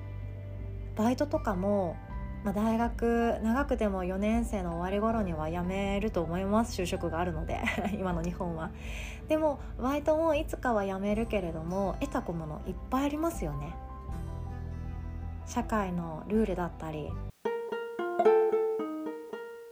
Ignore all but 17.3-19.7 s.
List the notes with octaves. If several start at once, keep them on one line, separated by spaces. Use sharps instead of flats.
A#4
A#4
F4
F5
A4 G5
A4
D#4
A#4
A#4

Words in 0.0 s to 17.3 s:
バイトとかも、まあ、大学長くても4年生の終わり頃には辞めると思います。就職があるので今の日本は。でもバイトもいつかは辞めるけれども得たものいっぱいありますよね。社会のルールだったり